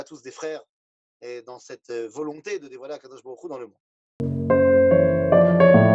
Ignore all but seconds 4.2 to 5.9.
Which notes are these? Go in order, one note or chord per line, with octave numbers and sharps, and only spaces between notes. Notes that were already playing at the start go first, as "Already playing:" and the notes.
Already playing: F#1 F#2
C#3 C5
E3 C#5
F3 D5
C#5
A2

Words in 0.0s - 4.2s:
tous des frères et dans cette volonté de dévoiler Akadosh Baruch dans le monde.